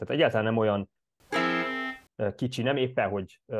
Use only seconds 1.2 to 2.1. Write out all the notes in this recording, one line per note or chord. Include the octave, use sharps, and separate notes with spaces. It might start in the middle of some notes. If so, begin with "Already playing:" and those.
F3 C4 E4 G#4 A#4 E5
C4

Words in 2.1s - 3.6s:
kicsi, nem éppen, hogy